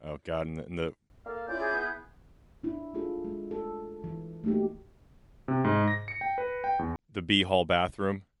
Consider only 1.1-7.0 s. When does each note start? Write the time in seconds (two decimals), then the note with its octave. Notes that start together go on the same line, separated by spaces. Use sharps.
1.26 A#3 A4 F5
1.48 C#4 E4 F4 D5 G6
1.59 G#4
1.72 B3
2.63 D4 E4
2.94 G#3 D4 F4 G#4 A4
3.24 G#3
3.51 A4
4.04 E3
4.44 A3 A#3 D#4 F#4 G4
5.48 C3
5.64 G#2
5.88 A#6
6.08 C#7
6.21 G5
6.38 B4
6.64 G5
6.79 E2